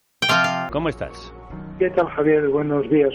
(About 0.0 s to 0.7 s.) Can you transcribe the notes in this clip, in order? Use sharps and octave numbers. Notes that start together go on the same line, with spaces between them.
G5
C3 F3 C4 F4 F5
F5